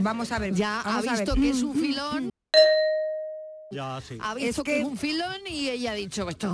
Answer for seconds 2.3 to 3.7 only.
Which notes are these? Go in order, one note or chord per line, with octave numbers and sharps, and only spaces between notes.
D#5